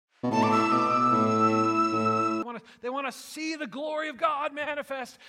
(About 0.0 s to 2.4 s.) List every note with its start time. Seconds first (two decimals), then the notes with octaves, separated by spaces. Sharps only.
0.23 B2
0.31 A2 A5
0.43 D6
0.52 E6
0.72 B2 D6
0.92 E6
1.12 A2
1.92 A2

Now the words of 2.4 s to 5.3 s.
want to, they want to see the glory of God manifest